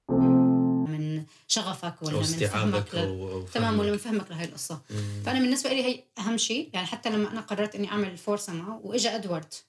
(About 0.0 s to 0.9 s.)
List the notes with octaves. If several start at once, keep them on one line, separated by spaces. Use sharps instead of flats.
C3 F3 A3 C4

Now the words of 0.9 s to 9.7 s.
من شغفك ولا من فهمك أو تمام ولا من فهمك. لهي القصة. فأنا بالنسبة لي هي أهم شيء. يعني حتى لما أنا قررت إني أعمل فورسما وإجا إدوارد